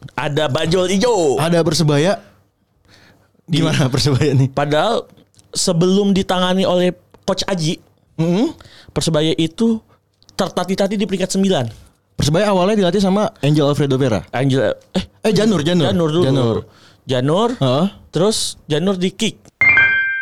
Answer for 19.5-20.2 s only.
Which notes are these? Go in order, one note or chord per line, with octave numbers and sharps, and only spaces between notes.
C7
D7
G6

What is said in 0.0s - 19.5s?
ada bajol hijau. Ada Persebaya. Gimana Persebaya nih? Padahal sebelum ditangani oleh Coach Aji, Mm-mm. Persebaya itu tertati-tati di peringkat 9. Persebaya awalnya dilatih sama Angel Alfredo Vera. Angel eh Eh Janur, Janur. Janur dulu. Janur. Janur. Heeh. Terus Janur di kick.